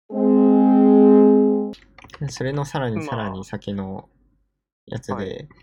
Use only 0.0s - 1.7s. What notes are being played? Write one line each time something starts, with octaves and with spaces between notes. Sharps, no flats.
G#3 C4 G#4